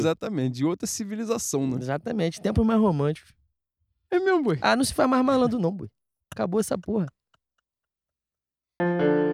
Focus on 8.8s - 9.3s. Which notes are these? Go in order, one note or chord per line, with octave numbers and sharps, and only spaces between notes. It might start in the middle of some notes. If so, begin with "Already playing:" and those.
Already playing: F3
D3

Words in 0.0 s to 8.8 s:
exatamente, de outra civilização, né? Exatamente, tempos mais românticos. É mesmo, boi. Ah, não se faz mais malandro, não, boi. Acabou essa porra.